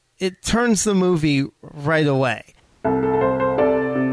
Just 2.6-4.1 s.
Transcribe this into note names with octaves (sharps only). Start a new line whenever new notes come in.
C2 A4
A4
A4
C2 C5
C5
C3 A4 D5
C3